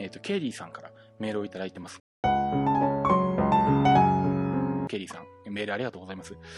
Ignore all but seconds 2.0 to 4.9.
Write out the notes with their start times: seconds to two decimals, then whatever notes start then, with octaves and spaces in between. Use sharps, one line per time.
2.24 C#2 F#5
2.52 C#3
2.66 A5
2.75 G#5
2.81 C#4 A5
3.05 C#6
3.10 F#3 C6
3.38 C#2
3.52 A5
3.67 C#3
3.85 F#5
3.95 F#2 G#5
4.24 C#3
4.52 C4